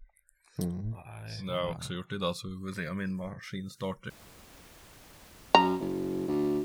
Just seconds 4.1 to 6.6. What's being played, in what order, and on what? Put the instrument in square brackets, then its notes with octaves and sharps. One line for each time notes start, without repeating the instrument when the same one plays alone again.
[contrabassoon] F#2 [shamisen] A#5
[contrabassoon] F#1
D2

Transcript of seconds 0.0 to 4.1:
Mm. Nej. Så det har jag också gjort idag så vi får se om min maskin startar